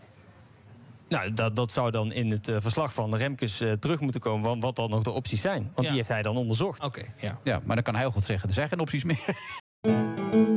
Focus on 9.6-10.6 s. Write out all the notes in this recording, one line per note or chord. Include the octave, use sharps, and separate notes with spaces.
A3
B2 E3 B3
E3 G3
A3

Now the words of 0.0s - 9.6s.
Nou, dat, dat zou dan in het eh, verslag van Remkes eh, terug moeten komen... Want wat dan nog de opties zijn. Want Ja. die heeft hij dan onderzocht. Oké, ja. Ja, maar dan kan hij heel goed zeggen, er zijn geen opties meer.